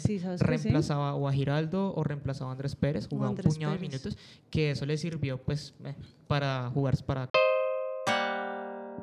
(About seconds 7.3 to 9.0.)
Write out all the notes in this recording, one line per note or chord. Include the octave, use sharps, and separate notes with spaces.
C5 D#5
G3 A#3 F#5